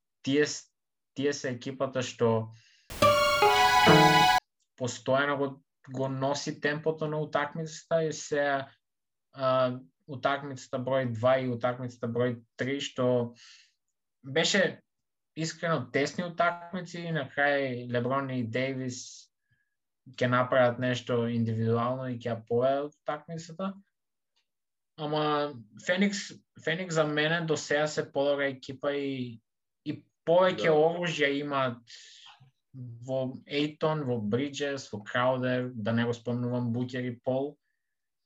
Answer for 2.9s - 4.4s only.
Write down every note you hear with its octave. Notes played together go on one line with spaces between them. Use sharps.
D5 C#6 F6
G#4 F#5 G#5 B5
D#3 F3 A3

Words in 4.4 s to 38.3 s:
постојано го, го носи темпото на утакмицата и се а, утакмицата број 2 и утакмицата број 3, што беше искрено тесни утакмици и на крај Леброн и Дейвис ќе направат нешто индивидуално и ќе поведат утакмицата. Ама Феникс, Феникс за мене до сега се подобра екипа и, и повеќе да. оружја имаат во Ейтон, во Бриджес, во Краудер, да не го спомнувам Букер и Пол.